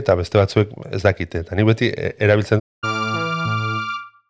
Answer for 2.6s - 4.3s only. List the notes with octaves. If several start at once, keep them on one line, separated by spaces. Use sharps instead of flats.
A2 D6 F6
E3
A2